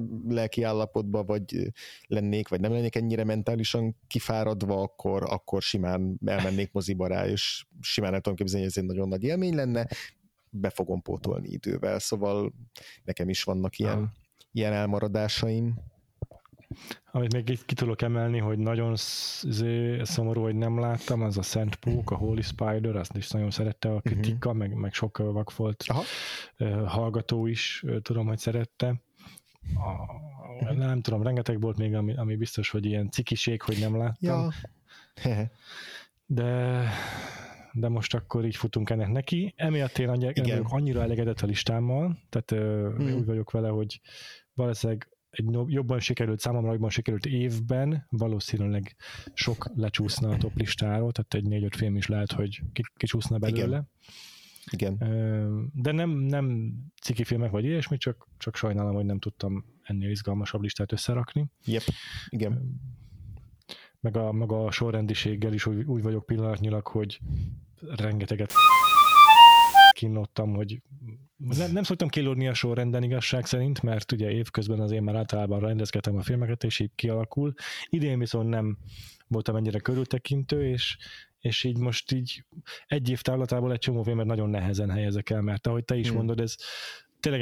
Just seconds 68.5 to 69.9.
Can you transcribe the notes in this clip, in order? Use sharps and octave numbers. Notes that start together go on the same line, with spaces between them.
D#6
C6
D#6
D6
D#6
D6
A5
A#5
G5